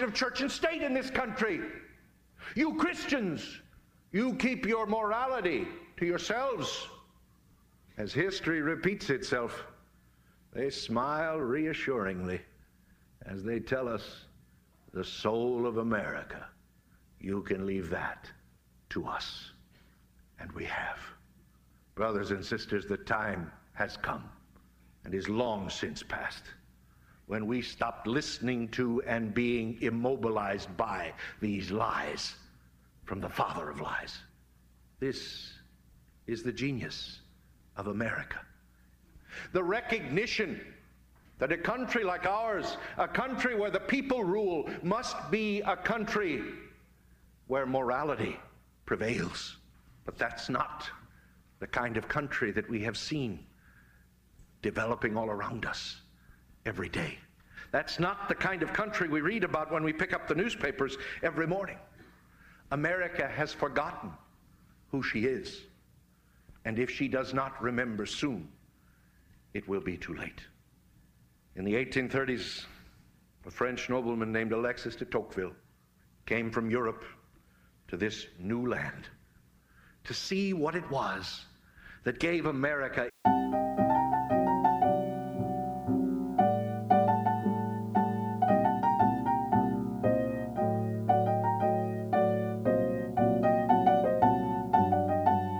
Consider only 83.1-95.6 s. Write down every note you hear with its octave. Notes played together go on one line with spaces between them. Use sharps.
C2 C3 G3 F#5 A5
D#5 G5
C2 C3 G3 D#5 G5
A5
G5 A#5
F#5 A5
C2 C3 F#3 D#5 G5
G5 A#5
F#5 A5
C2 C3 F#3 D5 F#5
C2 C3 F#3
C2 C3 F#3
A2 G3 D5 F#5
A2 G3 D5 F#5
F#5 A5
F#5 A5
A2 G3
A2 G3 F#5 A5
F#5
C2 A#2 G3 D#5 G5
F#5 A5
G5 A#5
C2 A#2 G3 F#5 A5
G5 A#5
C2 A#2 G3 F#5 A5
C2 A#2 G3 C5 D#5
A2 F#3 D#5 G5
A2 F#3 D5 F#5
D#5 G5
G5 A#5
A2 F#3 D#5 G5
A2 F#3 D5 F#5
C2 A#2 F#3 C5 D#5
C2 A#2 F#3 D5 F#5
D#5 G5
C2 A#2 F#3 F#5 A5
D5 F#5
C5 D#5
C2 A#2 F#3 F#5 A5
G2 F#3 F#5 A5
D5 F#5
D#5 G5
G2 F#3 F#5 A5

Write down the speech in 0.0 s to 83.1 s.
of church and state in this country. You Christians, you keep your morality to yourselves. As history repeats itself, they smile reassuringly as they tell us the soul of America, you can leave that to us. And we have. Brothers and sisters, the time has come and is long since past when we stopped listening to and being immobilized by these lies from the father of lies. This is the genius of America. The recognition that a country like ours, a country where the people rule, must be a country where morality prevails. But that's not the kind of country that we have seen developing all around us every day. That's not the kind of country we read about when we pick up the newspapers every morning. America has forgotten who she is. And if she does not remember soon, it will be too late. In the 1830s, a French nobleman named Alexis de Tocqueville came from Europe to this new land to see what it was that gave America